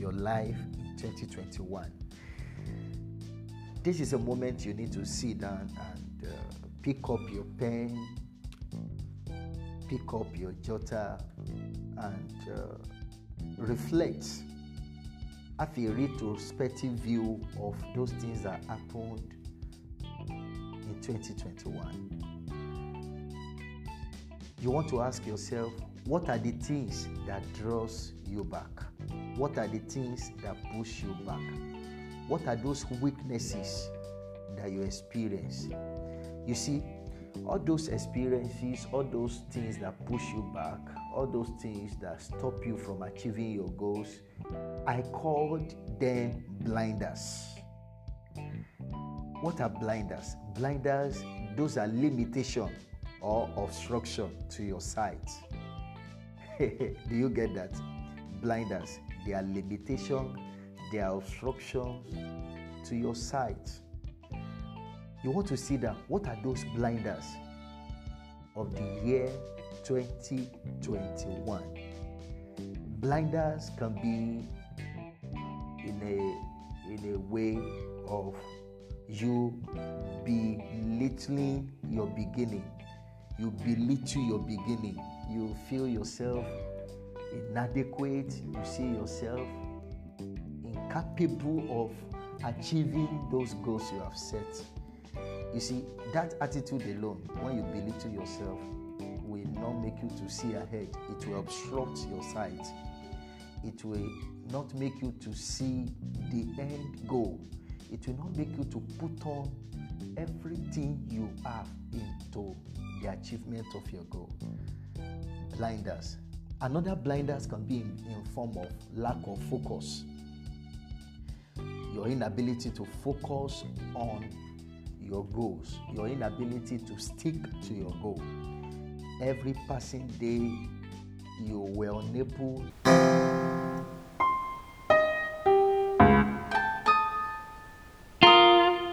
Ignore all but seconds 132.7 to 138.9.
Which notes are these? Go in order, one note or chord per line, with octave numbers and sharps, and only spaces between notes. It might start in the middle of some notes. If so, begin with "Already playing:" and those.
C3 E3 F3
C6
D#5
G4
C#2
G5 A5
A5 D#6
F4 A#4 D#6